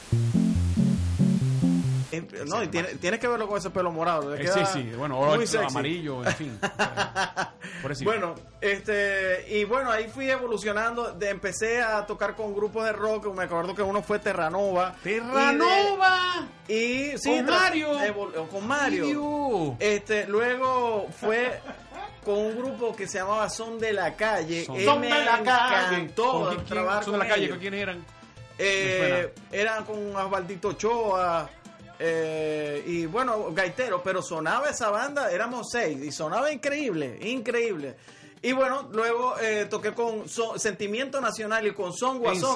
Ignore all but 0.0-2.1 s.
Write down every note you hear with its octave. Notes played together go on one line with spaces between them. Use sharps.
A#2
F3 A3 C4
F2
C#3 F#3 A3
F2
C#3 F#3 A3
C3
F3 C4
C3